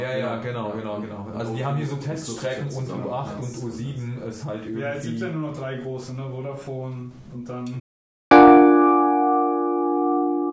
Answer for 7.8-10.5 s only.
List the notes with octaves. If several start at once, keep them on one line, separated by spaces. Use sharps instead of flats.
D4 F4 A#4 F#5 G#5 D6